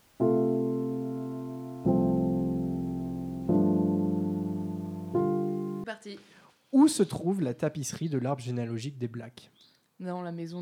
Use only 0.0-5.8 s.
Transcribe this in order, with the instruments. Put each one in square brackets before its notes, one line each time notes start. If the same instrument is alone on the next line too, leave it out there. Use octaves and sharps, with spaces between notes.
[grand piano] C3 A3 F4 A4
C2 C3 F3 A3 C4
G2 F3 A3 D4
D3 G3 F4